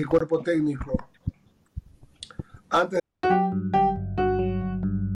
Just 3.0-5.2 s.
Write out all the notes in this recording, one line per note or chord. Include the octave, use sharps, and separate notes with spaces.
F#4
F#3 G4
G2
G1 G4
G1
G2 F#4
F#3
G1
G2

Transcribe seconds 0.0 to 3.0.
y cuerpo técnico antes